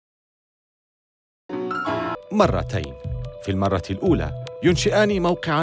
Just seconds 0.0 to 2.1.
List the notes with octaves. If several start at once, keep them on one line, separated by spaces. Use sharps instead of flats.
B2 F#3
E6 F6
A#1 F2 F3 E4 G#4 C#6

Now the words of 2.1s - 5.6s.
مرتين. في المرة الأولى ينشئان موقعا